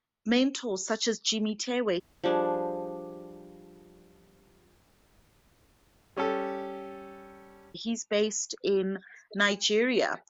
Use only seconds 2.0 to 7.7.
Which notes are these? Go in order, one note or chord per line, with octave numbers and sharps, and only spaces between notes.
F3 G3 D4 G#4
G3 C#4 G4 A4